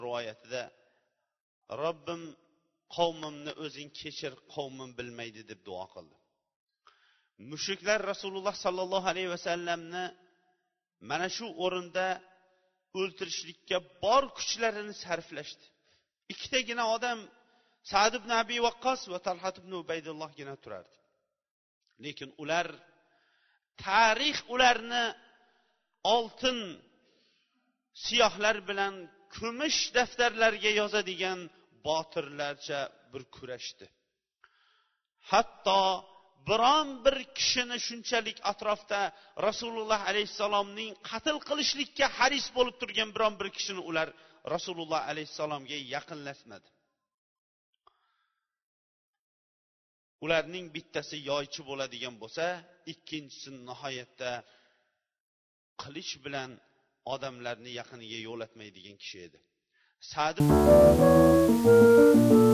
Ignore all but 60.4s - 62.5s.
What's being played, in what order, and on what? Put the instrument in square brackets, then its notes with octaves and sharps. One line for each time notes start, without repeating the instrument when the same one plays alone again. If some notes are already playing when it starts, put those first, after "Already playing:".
Already playing: [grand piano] D3
D2
[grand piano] E2 [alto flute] D5
[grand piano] E2
[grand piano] E2 [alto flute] C#5
[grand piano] E3
E4
A#3
[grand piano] A2 [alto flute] A#4
[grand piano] A#3
D4
A#2
[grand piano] A#2 [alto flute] A4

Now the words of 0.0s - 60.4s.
rivoyatida robbim qavmimni o'zing kechir qavmim bilmaydi deb duo qildi. Mushriklar rasululloh sollallohu alayhi vasallamni mana shu o'rinda o'ltirishlikka bor kuchlarini sarflashdi. Ikkitagina odam sad ibn abi vaqqos va talhat ibn ubaydullohgina turardi. Lekin ular tarix ularni oltin siyohlar bilan kumush daftarlarga yozadigan botirlarcha bir kurashdi. Hatto biron bir kishini shunchalik atrofda rasululloh alayhissalomning qatl qilishlikka haris bo'lib turgan biron bir kishini ular rasululloh alayhissalomga yaqinlashmadi. Ularning bittasi yoychi bo'ladigan bo'lsa ikkinchisi nihoyatda qilich bilan odamlarni yaqiniga yo'latmaydigan kishi edi. Sad